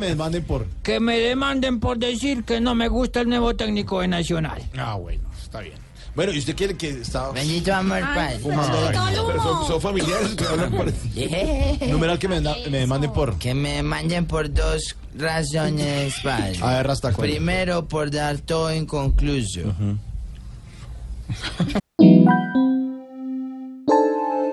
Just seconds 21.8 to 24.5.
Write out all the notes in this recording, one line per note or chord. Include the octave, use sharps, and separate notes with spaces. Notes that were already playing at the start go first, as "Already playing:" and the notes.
E3 F#3 G#3 B3 D#4 E4
F#5 B5 G6
C4
D4 D#4 A4 C5 G#5 A5